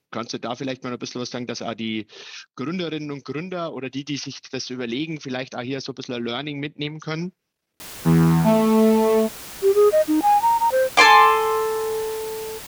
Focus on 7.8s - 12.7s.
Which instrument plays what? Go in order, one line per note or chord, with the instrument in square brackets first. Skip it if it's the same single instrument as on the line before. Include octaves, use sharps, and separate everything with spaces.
[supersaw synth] E2
A3
[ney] G4
G#4
D#5
D#4
G#5
A#5
A#5
C5
[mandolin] A4 G#5 C6 D6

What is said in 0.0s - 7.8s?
Kannst du da vielleicht mal ein bisschen was sagen, dass auch die Gründerinnen und Gründer oder die, die sich das überlegen, vielleicht auch hier so ein bisschen Learning mitnehmen können?